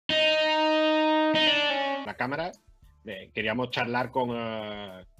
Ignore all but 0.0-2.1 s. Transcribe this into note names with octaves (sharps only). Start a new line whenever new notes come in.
D#4
D#4
D4
C#4